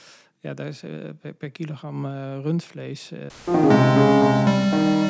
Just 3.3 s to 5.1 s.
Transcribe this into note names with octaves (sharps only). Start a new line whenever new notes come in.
F3
D#3
C#3
C3 G#3
C#3
C3
G3
D#3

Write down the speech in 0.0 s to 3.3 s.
ja, daar is, per, per, kilogram rundvlees